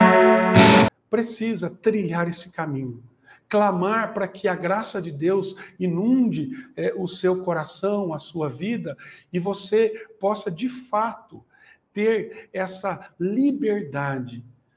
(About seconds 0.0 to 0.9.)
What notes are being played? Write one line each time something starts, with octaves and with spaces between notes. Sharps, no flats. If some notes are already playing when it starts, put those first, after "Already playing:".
Already playing: F#3 A3
A2 G3 C#4 F#4 A4